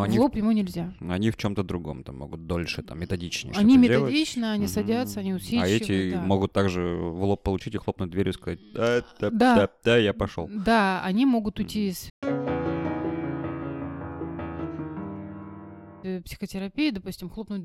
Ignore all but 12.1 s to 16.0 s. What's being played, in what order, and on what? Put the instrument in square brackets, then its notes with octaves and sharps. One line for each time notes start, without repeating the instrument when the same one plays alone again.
[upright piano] C#4
C#3 B3
E2 B3
E3 C#4
E2 D#4
E3
C#3
E2
C#3
E2
E2
E3
E2
D#3 E4
D#3
G2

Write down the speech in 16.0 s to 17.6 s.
э, психотерапии, допустим, хлопнуть